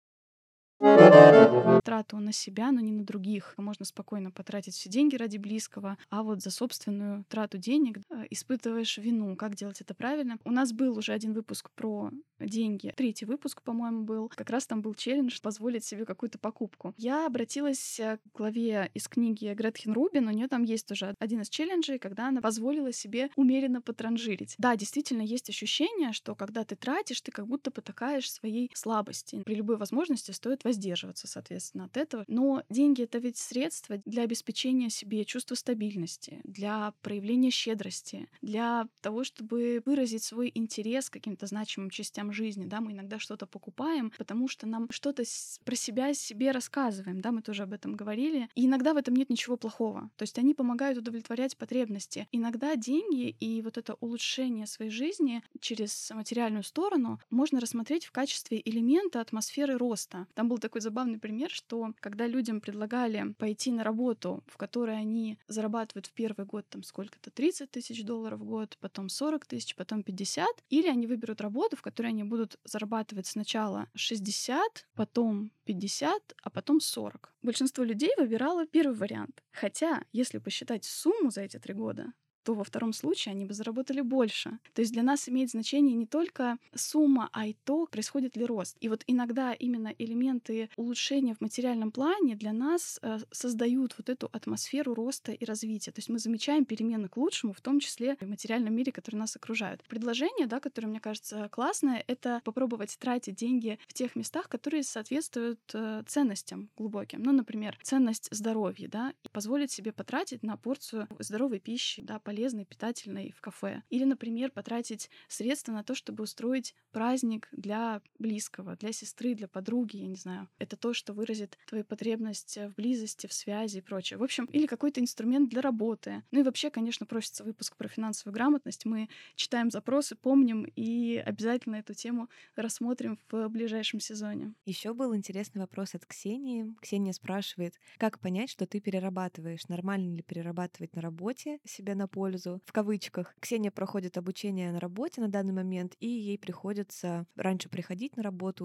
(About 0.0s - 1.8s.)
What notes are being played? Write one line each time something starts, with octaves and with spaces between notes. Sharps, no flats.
G#3 C#4 G#4
D#3 E3 F#3 F4 A4 D5
D3 E3 D#4 C5 D5
A#2 C#3 A3 A4 F5
B2
C3 F3 A3